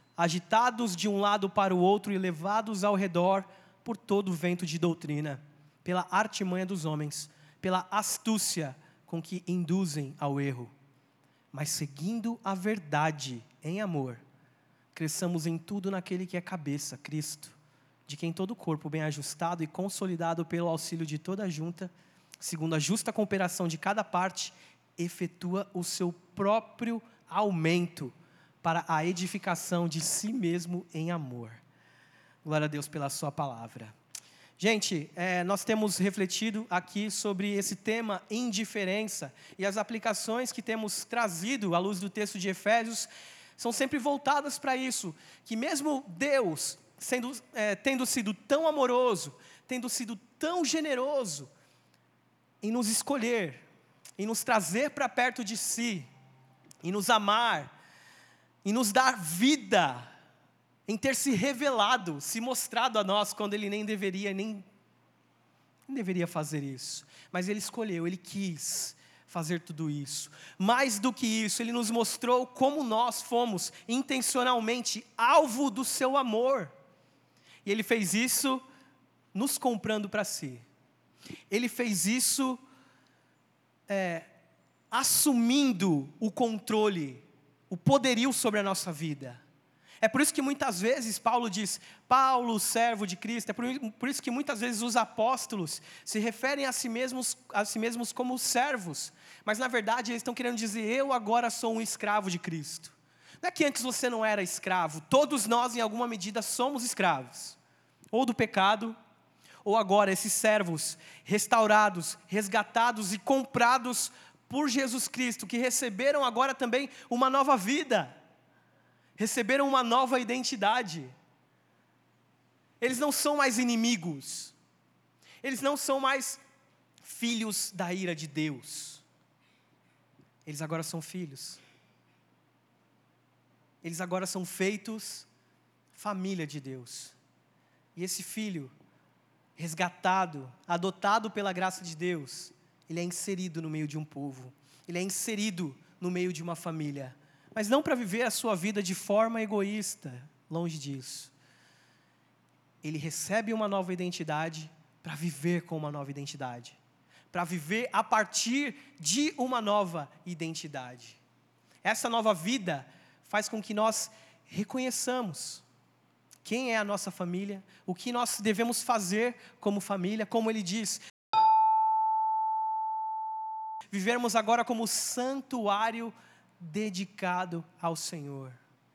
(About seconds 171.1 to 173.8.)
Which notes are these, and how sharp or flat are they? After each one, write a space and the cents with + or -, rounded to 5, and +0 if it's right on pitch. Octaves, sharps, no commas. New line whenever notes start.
A5 +0 E6 +0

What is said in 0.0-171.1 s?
agitados de um lado para o outro e levados ao redor por todo o vento de doutrina, pela artimanha dos homens, pela astúcia com que induzem ao erro, mas seguindo a verdade em amor, cresçamos em tudo naquele que é cabeça, Cristo, de quem todo o corpo, bem ajustado e consolidado pelo auxílio de toda a junta, segundo a justa cooperação de cada parte, efetua o seu próprio aumento para a edificação de si mesmo em amor, Glória a Deus pela Sua palavra. Gente, é, nós temos refletido aqui sobre esse tema indiferença e as aplicações que temos trazido à luz do texto de Efésios são sempre voltadas para isso, que mesmo Deus, sendo, é, tendo sido tão amoroso, tendo sido tão generoso em nos escolher, em nos trazer para perto de si, em nos amar, em nos dar vida, em ter se revelado, se mostrado a nós quando ele nem deveria nem, nem deveria fazer isso. Mas ele escolheu, ele quis fazer tudo isso. Mais do que isso, ele nos mostrou como nós fomos intencionalmente alvo do seu amor. E ele fez isso nos comprando para si. Ele fez isso é, assumindo o controle, o poderio sobre a nossa vida. É por isso que muitas vezes Paulo diz, Paulo, servo de Cristo, é por, isso que muitas vezes os apóstolos se referem a si, mesmos, a si mesmos como servos, mas na verdade eles estão querendo dizer, eu agora sou um escravo de Cristo. Não é que antes você não era escravo, todos nós em alguma medida somos escravos, ou do pecado, ou agora esses servos restaurados, resgatados e comprados por Jesus Cristo, que receberam agora também uma nova vida, receberam uma nova identidade. Eles não são mais inimigos, eles não são mais filhos da ira de Deus, eles agora são filhos, eles agora são feitos família de Deus, e esse filho resgatado, adotado pela graça de Deus, ele é inserido no meio de um povo, ele é inserido no meio de uma família, mas não para viver a sua vida de forma egoísta, longe disso. Ele recebe uma nova identidade para viver com uma nova identidade, para viver a partir de uma nova identidade. Essa nova vida faz com que nós reconheçamos quem é a nossa família, o que nós devemos fazer como família, como ele diz,